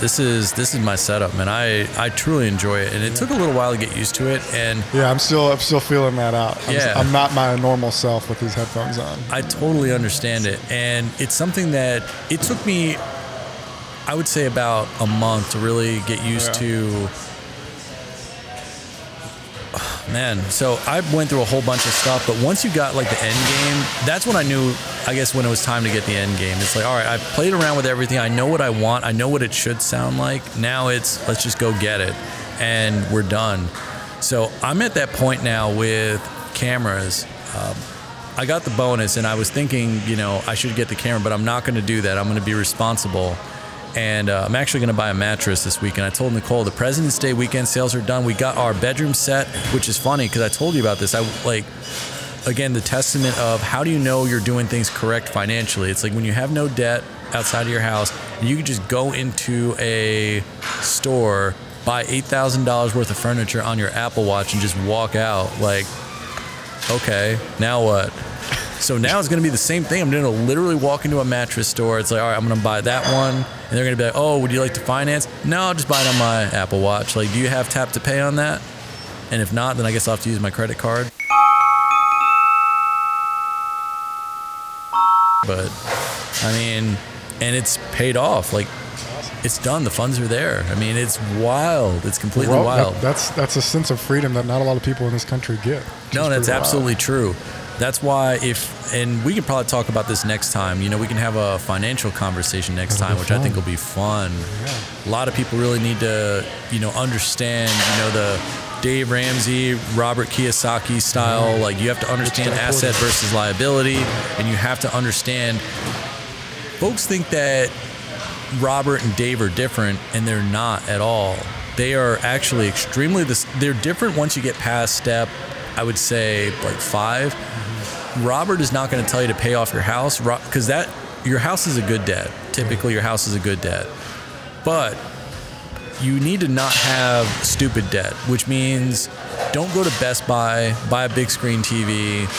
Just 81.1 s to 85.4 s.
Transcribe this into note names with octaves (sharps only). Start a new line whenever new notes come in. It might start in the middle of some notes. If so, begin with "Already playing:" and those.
C#7
G#5 C#6 D#6 E6 D#7
C#6 C#7
D#6 D#7
D#7
E6 E7
A#5 C#6 E6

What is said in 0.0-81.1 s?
This is this is my setup, man. I I truly enjoy it, and it took a little while to get used to it, and Yeah, I'm still I'm still feeling that out. I'm, Yeah. I'm not my normal self with these headphones on. I totally understand it. And it's something that it took me, I would say, about a month to really get used Yeah. to. Man, so I went through a whole bunch of stuff, but once you got like the end game, that's when I knew, I guess, when it was time to get the end game. It's like, all right, I've played around with everything. I know what I want. I know what it should sound like. Now it's, let's just go get it. And we're done. So I'm at that point now with cameras. Um, I got the bonus, and I was thinking, you know, I should get the camera, but I'm not going to do that. I'm going to be responsible. And uh, I'm actually going to buy a mattress this weekend. I told Nicole the President's Day weekend sales are done. We got our bedroom set, which is funny because I told you about this. I like, again, the testament of how do you know you're doing things correct financially? It's like when you have no debt outside of your house, and you can just go into a store, buy $8,000 worth of furniture on your Apple Watch, and just walk out. Like, okay, now what? So now it's going to be the same thing. I'm going to literally walk into a mattress store. It's like, all right, I'm going to buy that one. And they're going to be like, oh, would you like to finance? No, I'll just buy it on my Apple Watch. Like, do you have tap to pay on that? And if not, then I guess I'll have to use my credit card.